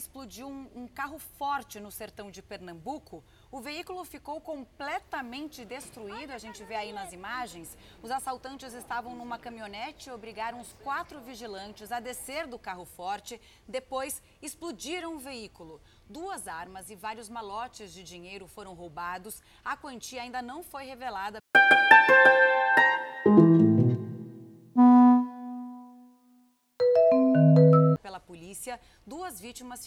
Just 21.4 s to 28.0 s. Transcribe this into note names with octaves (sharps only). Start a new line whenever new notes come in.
G5
G5
A5
C5
G5
A#5
G#3
E3
A2
B2
B3
B4
E5
C4
D#3
B4
E6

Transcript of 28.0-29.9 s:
pela polícia. Duas vítimas